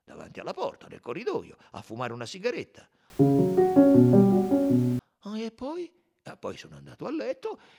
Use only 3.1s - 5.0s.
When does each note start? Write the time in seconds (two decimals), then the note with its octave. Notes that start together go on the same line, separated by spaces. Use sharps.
3.19 C#3
3.38 F#3
3.57 F#4
3.76 C#4
3.94 B2
4.13 G3
4.32 F#4
4.51 C#4
4.70 B2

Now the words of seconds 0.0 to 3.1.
Davanti alla porta, nel corridoio, a fumare una sigaretta.